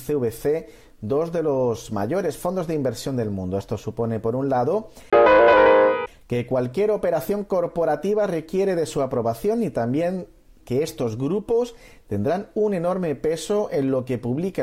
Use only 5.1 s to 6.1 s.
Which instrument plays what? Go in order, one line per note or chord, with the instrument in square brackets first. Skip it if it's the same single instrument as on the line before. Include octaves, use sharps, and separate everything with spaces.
[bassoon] A#2 [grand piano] G#4
[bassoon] G#2 [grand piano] B4
[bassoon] A#2
[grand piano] B4
[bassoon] G#2 [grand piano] A#4
[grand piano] B4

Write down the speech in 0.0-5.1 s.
CVC, dos de los mayores fondos de inversión del mundo. Esto supone, por un lado,